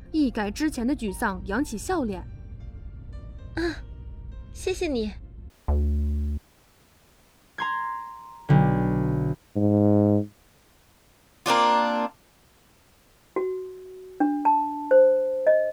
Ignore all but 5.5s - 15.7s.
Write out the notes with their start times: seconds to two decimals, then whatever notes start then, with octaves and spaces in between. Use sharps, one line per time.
5.68 D2
7.58 A#5 C6 G#6
8.49 B1 D3
9.56 G#2
11.46 A#3 C4 D4 F4
13.36 F#4
14.20 D4
14.45 A5
14.91 C5
15.47 D#5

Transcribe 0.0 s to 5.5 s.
一改之前的沮丧，扬起笑脸。谢谢你。